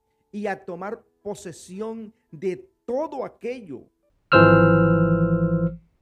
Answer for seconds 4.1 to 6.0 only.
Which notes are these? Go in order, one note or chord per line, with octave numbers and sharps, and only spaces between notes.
G#1 E3 F3 C5 E6 F6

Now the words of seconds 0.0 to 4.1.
y a tomar posesión de todo aquello,